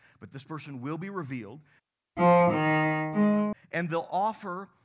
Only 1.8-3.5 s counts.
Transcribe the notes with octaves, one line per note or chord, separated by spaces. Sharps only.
F3
D#3
G#3